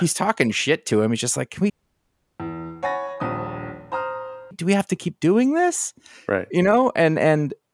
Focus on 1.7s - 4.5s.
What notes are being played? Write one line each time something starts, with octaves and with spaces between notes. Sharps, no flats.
E2
C#5 F#5 G#5 B5 A6 A#6
D#1 A#1 D#6
C5 A#5 D#6 F6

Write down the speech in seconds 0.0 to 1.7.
He's talking shit to him. He's just like, "Can we?